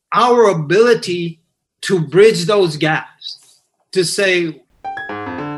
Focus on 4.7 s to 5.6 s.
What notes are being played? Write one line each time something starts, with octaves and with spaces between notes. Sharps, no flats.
G5
G#6
G#2
F2
D3